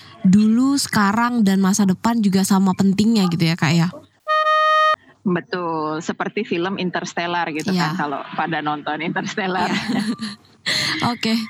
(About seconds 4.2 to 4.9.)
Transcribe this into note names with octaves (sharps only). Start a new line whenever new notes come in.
D#5
D#5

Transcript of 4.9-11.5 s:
Betul, seperti film Interstellar gitu yeah. kan kalau pada nonton Interstellar. Yeah. Oke, okay.